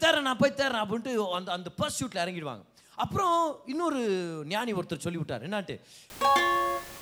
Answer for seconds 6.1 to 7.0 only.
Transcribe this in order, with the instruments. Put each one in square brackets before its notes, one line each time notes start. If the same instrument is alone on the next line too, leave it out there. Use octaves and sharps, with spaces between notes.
[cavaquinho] C#5 G#5
F4 C#5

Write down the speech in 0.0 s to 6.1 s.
தரேன் நான் போய் தரேன் அப்படின்ட்டு அந்த அந்த பர்சூட்டில் இறங்கிடுவாங்க. அப்புறம் இன்னொரு ஞானி ஒருத்தர் சொல்லிவிட்டார் என்னான்ட்டு